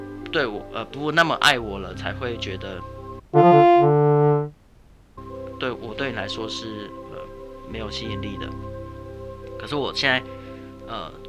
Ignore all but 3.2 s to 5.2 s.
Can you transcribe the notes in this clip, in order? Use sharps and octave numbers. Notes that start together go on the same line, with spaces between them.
D3 F4
F3
D3
D3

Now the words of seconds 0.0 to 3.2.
对我呃不那么爱我了，才会觉得